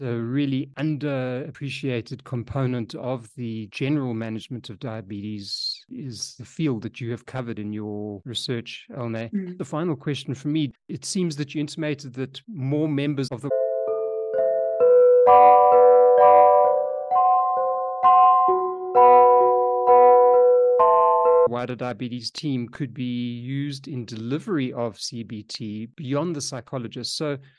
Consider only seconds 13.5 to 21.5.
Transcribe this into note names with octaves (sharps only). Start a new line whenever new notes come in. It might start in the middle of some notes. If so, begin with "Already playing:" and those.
Already playing: A4 C5 E5
A4
C5 E5
B4
D5 F#5 B5 D6
B4
D5 F#5 B5 D6
C5
F#5 C6
C5
F#5 C6
F#4
B4 F#5 B5
F#4
B4 F#5 B5
B4
E5 A5 C6
B4